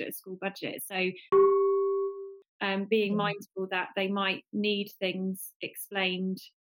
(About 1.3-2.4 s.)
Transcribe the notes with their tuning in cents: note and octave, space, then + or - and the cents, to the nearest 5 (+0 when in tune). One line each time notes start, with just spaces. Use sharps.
G4 +0 C#6 +0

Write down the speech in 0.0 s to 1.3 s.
at a school budget. So